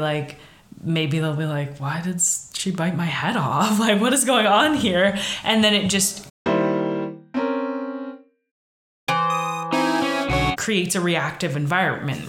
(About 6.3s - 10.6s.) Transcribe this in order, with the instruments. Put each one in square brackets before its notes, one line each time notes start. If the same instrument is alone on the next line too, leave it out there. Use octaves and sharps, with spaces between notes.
[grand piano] D#3 G3 A#3 E4 C5
C4 C#4 A#4
[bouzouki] E3 C5
[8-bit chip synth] D#6
[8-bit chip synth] C4 E4 G#5 [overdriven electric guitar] D#4
[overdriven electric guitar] C#4
[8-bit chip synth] B1 D3 C#5 [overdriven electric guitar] C#4 F#5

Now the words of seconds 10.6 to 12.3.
creates a reactive environment,